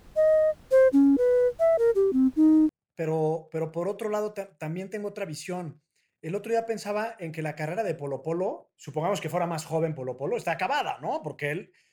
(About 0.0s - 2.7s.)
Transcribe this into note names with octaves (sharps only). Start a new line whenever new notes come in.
D#5
C5
C#4
B4
E5
A#4
G4
C4
D#4